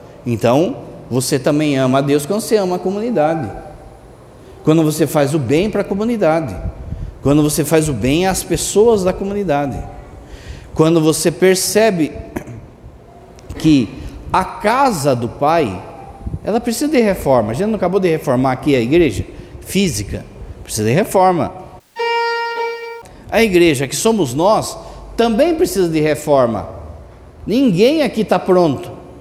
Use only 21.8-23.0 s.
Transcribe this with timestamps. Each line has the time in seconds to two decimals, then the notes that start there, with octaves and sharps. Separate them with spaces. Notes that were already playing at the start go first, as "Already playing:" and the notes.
21.97 A#4
22.58 A#4